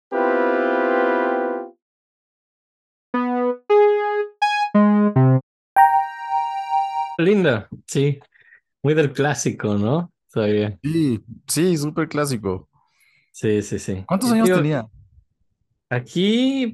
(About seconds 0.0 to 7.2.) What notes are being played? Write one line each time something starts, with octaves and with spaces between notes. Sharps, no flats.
B3 C4 E4 F4 G4 B4
B3
G#4
G#5
G#3
C3
G5 A#5